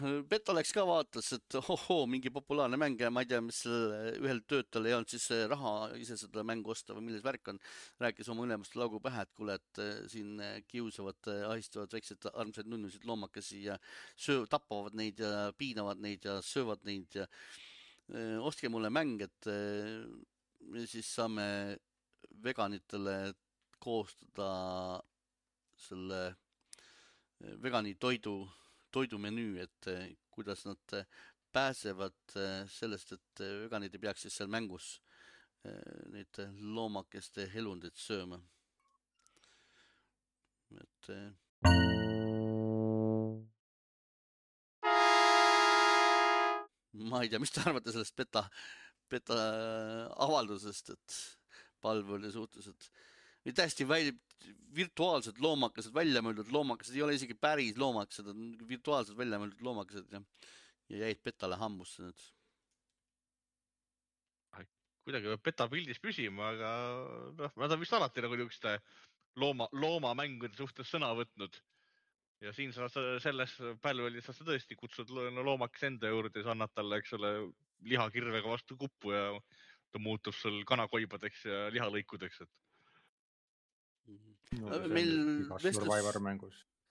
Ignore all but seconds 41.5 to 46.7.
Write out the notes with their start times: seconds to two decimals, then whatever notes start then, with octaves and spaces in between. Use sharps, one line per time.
41.65 F2 A2 A#5 F#6
44.85 E4 F4 G#4 F5 A#5